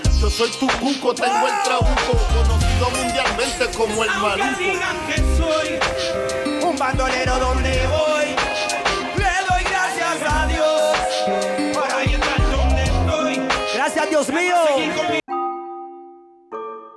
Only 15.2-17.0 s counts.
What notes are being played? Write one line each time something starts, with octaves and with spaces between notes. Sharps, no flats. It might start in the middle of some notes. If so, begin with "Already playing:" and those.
C#4 F4 G5 B5 D#6
E4 A4 C#5 D6